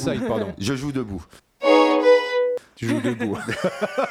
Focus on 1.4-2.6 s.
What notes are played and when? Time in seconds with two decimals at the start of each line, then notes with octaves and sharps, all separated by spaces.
1.63 B3 D#4 G#4 C#5
2.02 B4